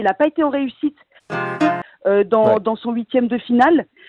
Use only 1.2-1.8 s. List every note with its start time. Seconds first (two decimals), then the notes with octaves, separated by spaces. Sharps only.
1.30 C3 F3 G#3
1.60 C3 F3 G#3 D#4 F4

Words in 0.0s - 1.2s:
Il n'a pas été en réussite